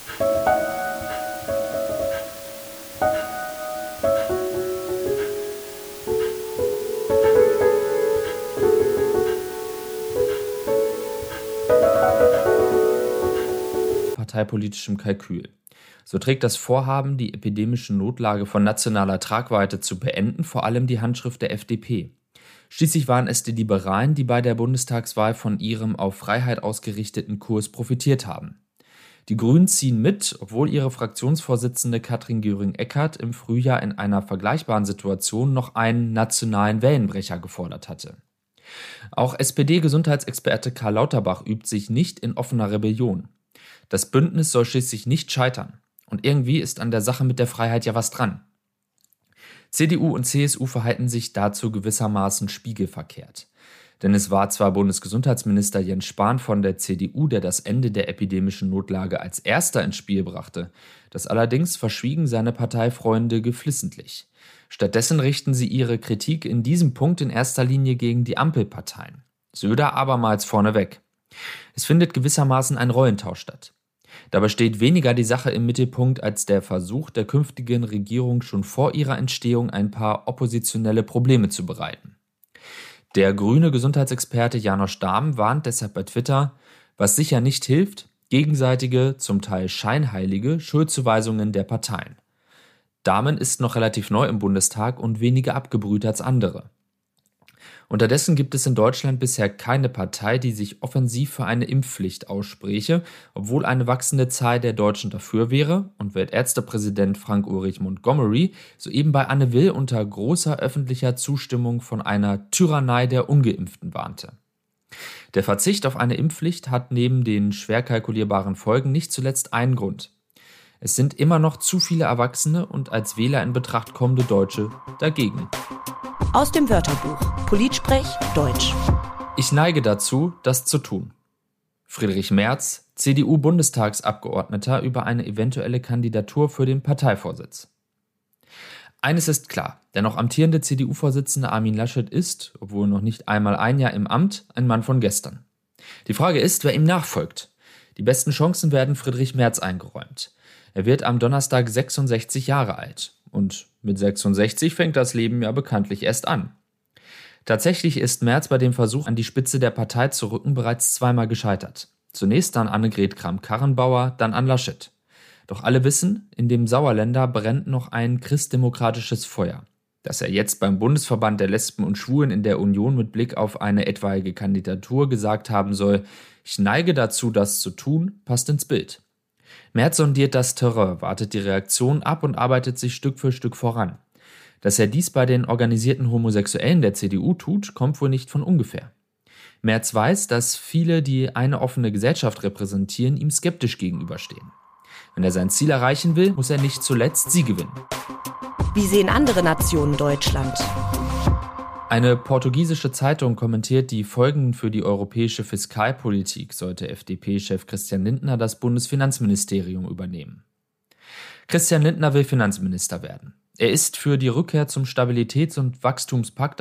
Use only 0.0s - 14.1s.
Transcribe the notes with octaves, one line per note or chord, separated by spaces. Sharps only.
C#5 E5
E5
D#5 F#5
C#5 E5
C#5 E5
D#5
C#5 E5
D#5 F#5
C#5 E5
F#4
F#4
F#4
G#4
F#4 A4
G#4 B4
A4 C#5
A4
G#4 B4
G#4 B4
G#4
F#4 A4
G#4
G#4
F#4 A4
G#4 B4
A4 C#5
B4 D#5
C#5 E5
C#5 E5
F#5
C#5 E5
B4 D#5
C#5 E5
F#4 A4
F#4
F#4 A4
F#4 A4
F#4
F#4 A4
G#4